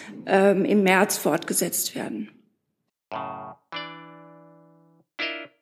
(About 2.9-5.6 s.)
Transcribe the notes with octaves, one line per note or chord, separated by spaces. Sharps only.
F#2 A2 C#3
E3 D4 D5
D4 E4 F4 A#4 D#5 E5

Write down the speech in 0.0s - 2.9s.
ähm, im März fortgesetzt werden.